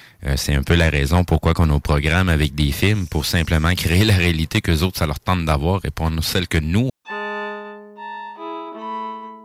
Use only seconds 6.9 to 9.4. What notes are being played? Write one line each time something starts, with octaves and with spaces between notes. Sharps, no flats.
G#3 A5
A5 A#5
E4 G#4
A3 B5